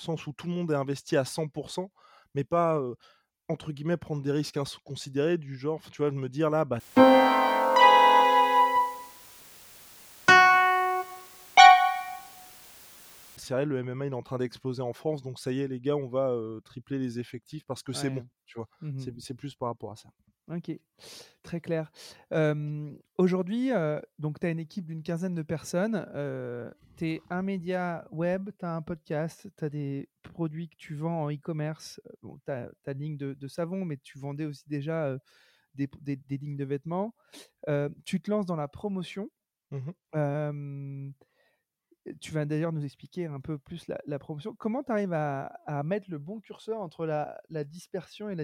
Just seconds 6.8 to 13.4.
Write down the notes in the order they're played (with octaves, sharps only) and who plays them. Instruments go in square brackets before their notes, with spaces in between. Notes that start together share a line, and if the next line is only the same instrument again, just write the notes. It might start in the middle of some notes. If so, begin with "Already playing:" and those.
[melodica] A3 D4 D#4 [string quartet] B3 G5 [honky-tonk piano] C4
[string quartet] G#4 B4 [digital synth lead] B5
[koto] F#4
[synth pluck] F#5 G5 C#6 F#6 A#6 D7